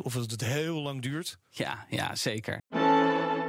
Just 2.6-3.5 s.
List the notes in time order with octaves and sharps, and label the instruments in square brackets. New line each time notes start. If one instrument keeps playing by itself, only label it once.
[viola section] E3 C4 C#4 A4 A5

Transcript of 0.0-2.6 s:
Of dat het heel lang duurt? Ja, ja zeker.